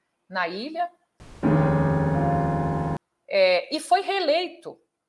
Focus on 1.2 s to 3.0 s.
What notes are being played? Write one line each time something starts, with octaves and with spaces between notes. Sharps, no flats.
F1 D#2 D#3 G#3 C#4 G4
F4